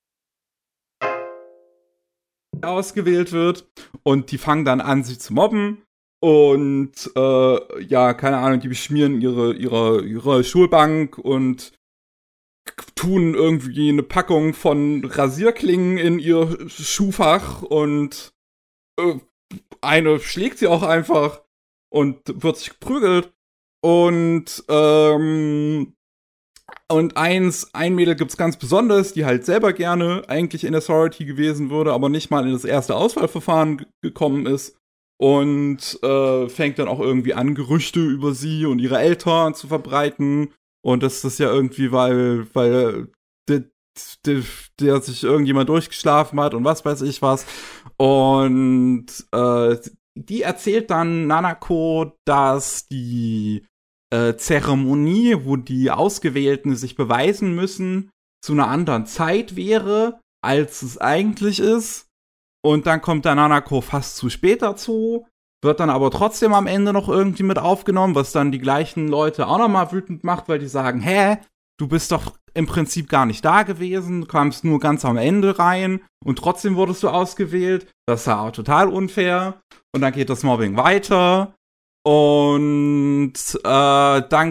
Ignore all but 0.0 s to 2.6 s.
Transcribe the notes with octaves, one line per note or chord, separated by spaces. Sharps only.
F4 G#4 C5 D#5 E5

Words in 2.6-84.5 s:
ausgewählt wird und die fangen dann an, sie zu mobben und äh, ja, keine Ahnung, die beschmieren ihre, ihre, ihre Schulbank und tun irgendwie eine Packung von Rasierklingen in ihr Schuhfach und äh, eine schlägt sie auch einfach und wird sich geprügelt und ähm, und eins, ein Mädel gibt's ganz besonders, die halt selber gerne eigentlich in der Sorority gewesen würde, aber nicht mal in das erste Auswahlverfahren gekommen ist. Und äh, fängt dann auch irgendwie an, Gerüchte über sie und ihre Eltern zu verbreiten. Und das ist ja irgendwie, weil, weil der, der, der sich irgendjemand durchgeschlafen hat und was weiß ich was. Und äh, die erzählt dann Nanako, dass die äh, Zeremonie, wo die Ausgewählten sich beweisen müssen, zu einer anderen Zeit wäre, als es eigentlich ist. Und dann kommt der Nanako fast zu spät dazu, wird dann aber trotzdem am Ende noch irgendwie mit aufgenommen, was dann die gleichen Leute auch nochmal wütend macht, weil die sagen, hä, du bist doch im Prinzip gar nicht da gewesen, kamst nur ganz am Ende rein und trotzdem wurdest du ausgewählt. Das ist ja auch total unfair. Und dann geht das Mobbing weiter. Und äh, dann